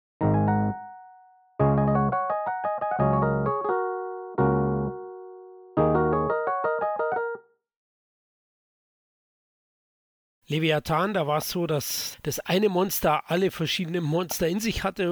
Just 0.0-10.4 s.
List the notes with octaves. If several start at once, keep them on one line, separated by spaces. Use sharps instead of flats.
G#1 G#2 D#3 A#5
G#5
F#5 A#5
C#2 C#3 G#3 C#4 D#5 G#5
D#5 G#5
D#5
C#5 F#5
C#5 F#5
D#5 G#5
F#5 A#5
D#5 G#5
D#5 G#5
F#5
C#2 C#3 F#3 C#4 D#5 G#5
C#5
A#4 D#5
G#4 C#5
G#4
F#4 A#4
C#2 C#3 A#3 C#4 F#4 A#4
D#2 D#3 A#3 D#4 G#4
F#4 A#4
G#4 C#5
A#4 D#5
C#5 F#5
A#4 D#5
D#5 G#5
A#4 D#5
F#5
A#4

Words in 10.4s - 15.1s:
Leviathan, da war es so, dass das eine Monster alle verschiedenen Monster in sich hatte